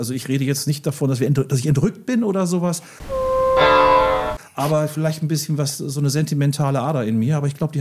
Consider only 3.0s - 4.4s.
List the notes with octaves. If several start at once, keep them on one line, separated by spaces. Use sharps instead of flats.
C5
B2 D3 A3